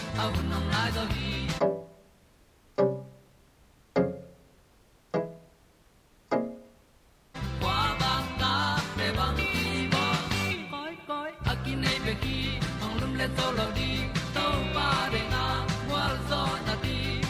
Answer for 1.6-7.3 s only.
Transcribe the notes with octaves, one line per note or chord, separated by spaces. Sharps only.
G2 E3 G3 C#4 E4
C3 G3 C#4
F2 C#3 F3 G#3 C4
E3 G#3 E4
A#2 G#3 C4 E4 G#4